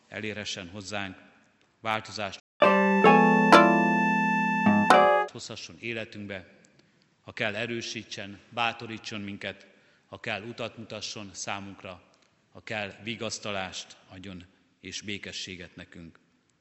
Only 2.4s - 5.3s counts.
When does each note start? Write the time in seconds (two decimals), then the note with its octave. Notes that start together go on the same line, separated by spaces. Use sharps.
2.62 G3 C5 D5 A5
3.04 F3 G#3 B3 A4 C#5 G#5
3.52 E4 F4 D5
4.66 G#2
4.90 F#3 G#4 C5 D5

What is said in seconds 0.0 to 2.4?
elérhessen hozzánk, változást